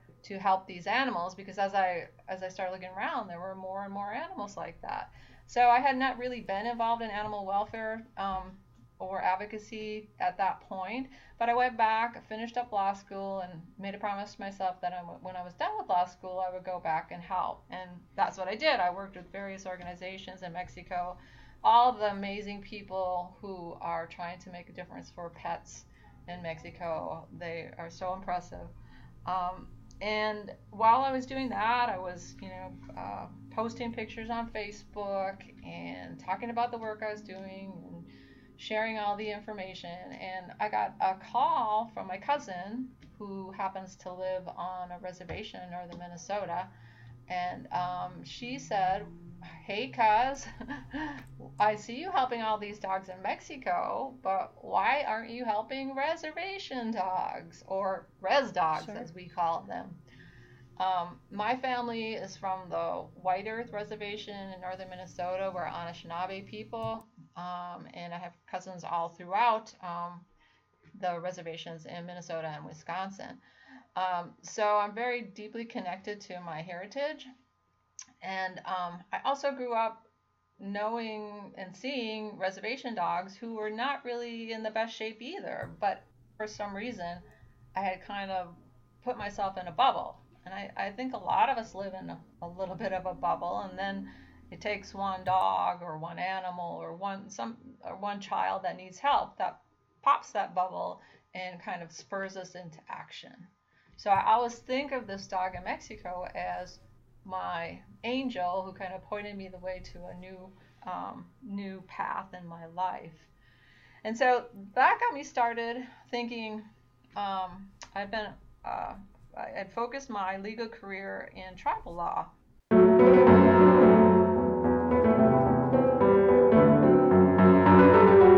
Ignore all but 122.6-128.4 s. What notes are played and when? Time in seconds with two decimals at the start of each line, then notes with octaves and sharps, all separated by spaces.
122.71 F#3 A3
122.99 F#3 B3
123.06 C4
123.14 B3
123.26 F#2 A3
123.54 F#3
123.60 D4
123.67 C4
123.74 B3
123.81 F#3 A3
124.08 F#3
124.36 E2
124.64 E2
124.91 E2 B3
125.04 A3
125.18 C3 A3
125.32 B3
125.45 E2
125.73 E2 C4
126.00 G3 B3
126.28 E2 B3
126.52 A3
126.56 D3 B3
126.83 F#3 C4
127.11 F#2
127.38 F#2
127.66 F#2 D4
127.79 B4
127.93 G3 A4
128.07 G4
128.20 G3 F#4